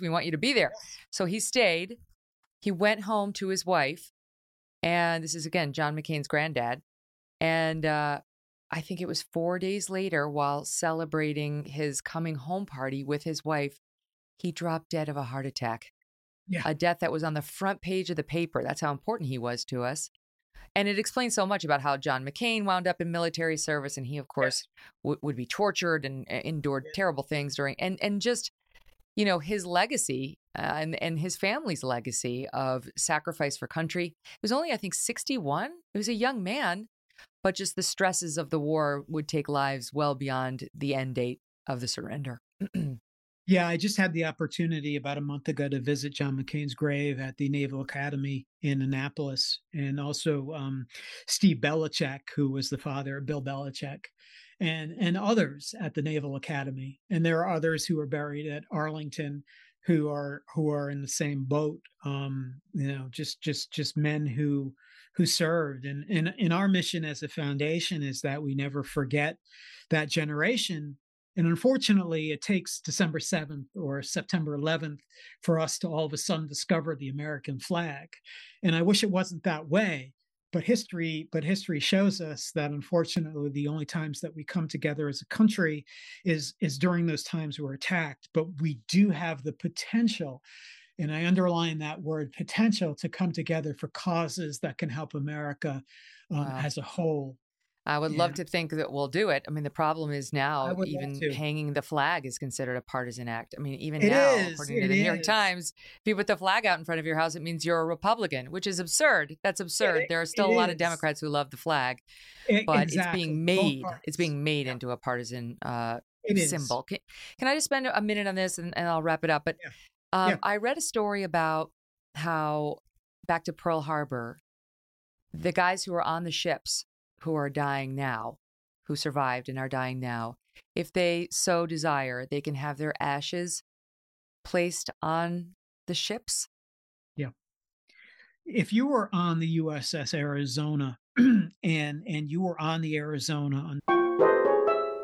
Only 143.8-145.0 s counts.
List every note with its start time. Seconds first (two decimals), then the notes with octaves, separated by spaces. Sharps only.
143.88 F4 G5 C#6
144.19 G4 A4 B4 C5 D#5
144.45 G#4 C#5
144.67 E5 E6